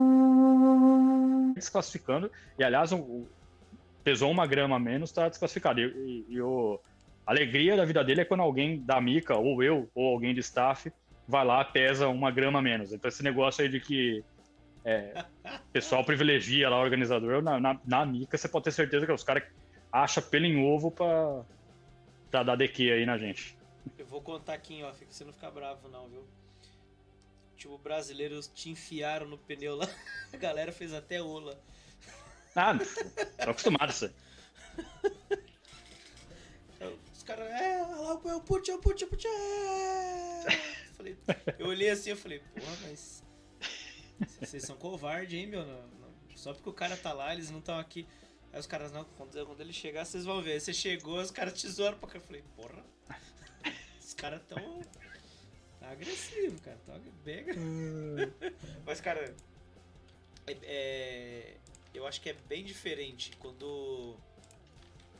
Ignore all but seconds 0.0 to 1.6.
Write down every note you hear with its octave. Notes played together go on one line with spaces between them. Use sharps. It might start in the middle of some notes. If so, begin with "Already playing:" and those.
Already playing: C4